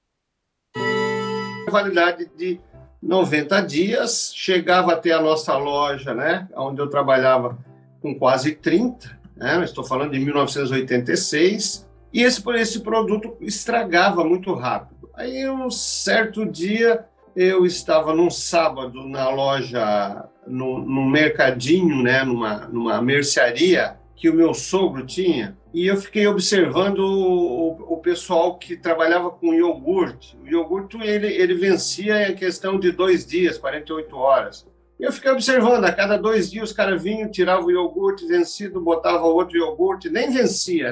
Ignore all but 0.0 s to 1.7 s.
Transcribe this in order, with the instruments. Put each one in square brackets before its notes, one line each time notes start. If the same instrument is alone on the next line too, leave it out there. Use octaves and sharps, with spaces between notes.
[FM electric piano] B2 G3 [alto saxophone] A4 [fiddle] B5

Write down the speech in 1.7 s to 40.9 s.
validade de 90 dias, chegava até a nossa loja, né, onde eu trabalhava com quase 30, né? estou falando de 1986, e esse, esse produto estragava muito rápido. Aí, um certo dia, eu estava num sábado na loja, no, no mercadinho, né? numa, numa mercearia que o meu sogro tinha, e eu fiquei observando o, o, pessoal que trabalhava com iogurte. O iogurte ele, ele vencia em questão de dois dias, 48 horas. Eu fiquei observando, a cada dois dias os caras vinham, tiravam o iogurte vencido, botavam outro iogurte, nem vencia,